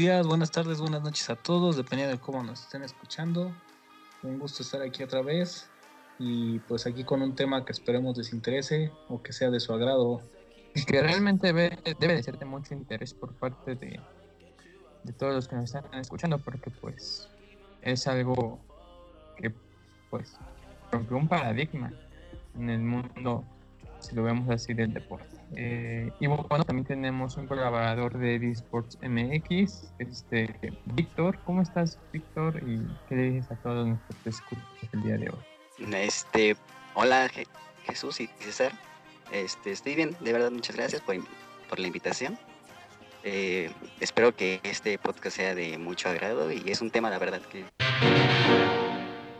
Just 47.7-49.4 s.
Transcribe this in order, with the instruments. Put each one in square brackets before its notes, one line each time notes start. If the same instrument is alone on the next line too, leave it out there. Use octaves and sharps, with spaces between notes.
[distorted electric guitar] C3
[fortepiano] G2 F#3 A#3 [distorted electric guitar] D3
[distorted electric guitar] C3
A#2
[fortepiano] G2 F#3 A#3